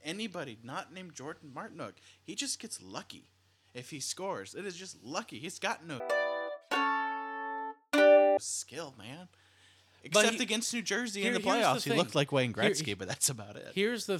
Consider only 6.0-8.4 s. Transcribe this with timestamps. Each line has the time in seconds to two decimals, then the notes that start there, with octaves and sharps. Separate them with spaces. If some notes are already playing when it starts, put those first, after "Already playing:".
Already playing: B3 E4 G4
6.10 D5
6.71 C#4 F#4 A4 C#5
7.93 D4 G4 D5